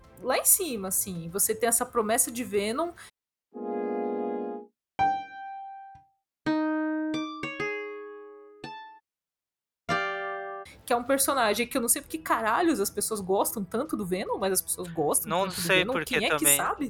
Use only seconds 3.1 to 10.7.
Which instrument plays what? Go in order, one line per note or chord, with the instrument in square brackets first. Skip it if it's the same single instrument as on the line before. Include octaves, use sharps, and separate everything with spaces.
[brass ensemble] G#3 A#3 B3 D4 F4 G#4
[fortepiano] G5
[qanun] D#4
D6
C#5
G#4
A5
[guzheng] G4 D5 F5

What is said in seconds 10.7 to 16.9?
que é um personagem que eu não sei porque caralhos as pessoas gostam tanto do Venom, mas as pessoas gostam não tanto sei do Venom. porque Quem é também. que sabe?